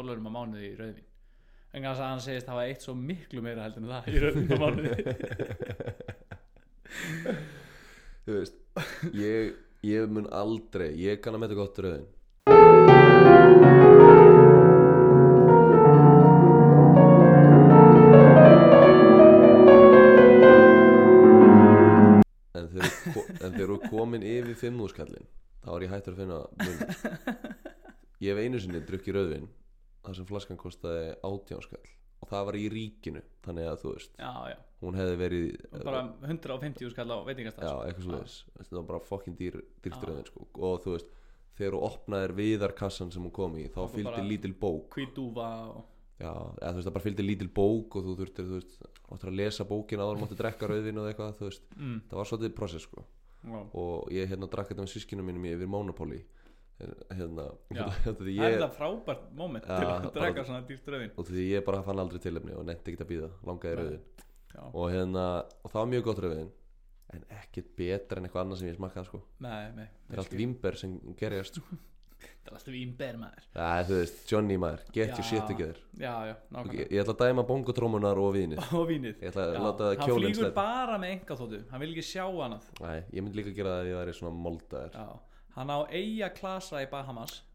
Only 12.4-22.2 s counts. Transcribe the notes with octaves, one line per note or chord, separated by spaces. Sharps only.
G#4
E2 A4
F#3
C#3 G4
E2
E2 F4
F#3
C#3 F#4
E2 G#4
E2 A#4
A4
F#3 G#4
A4
C#3
E2
E2
F#3
C#3
E2
A#3 A#4
F3
A4
D3
A4
F2
A#3 A#4
F3
A#4
D3
B4
F2
A#3 C#5
F3
C5
D3
G#4
F2
A#3 A4
F3
A4
D3
C#5
C5
F2
D#5
E4 D5
B3
C#5
F#3 D5
A2
E4 D#5
B3
D5
F#3
C#5
A2
E4 C5
B3
B4
F#3
C5
A2
E4
B3
F#3
A2
G#2
G#3
F3
G#2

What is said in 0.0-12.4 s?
dollarum á mánuði í rauðvín. En kannski að hann segist hafa eitt svo miklu meira heldur en það í rauðvín á mánuði. Þú veist, ég, ég mun aldrei Ég kann að metta gott rauðin